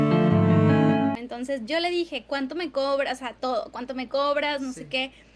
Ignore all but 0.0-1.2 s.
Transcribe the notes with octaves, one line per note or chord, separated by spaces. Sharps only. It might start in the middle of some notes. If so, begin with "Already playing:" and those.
Already playing: D3 A3
F3
G#2 A3
D#3
C#4
C#4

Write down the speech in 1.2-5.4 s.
Entonces yo le dije, ¿cuánto me cobras? O sea, todo, ¿cuánto me cobras? No sé qué.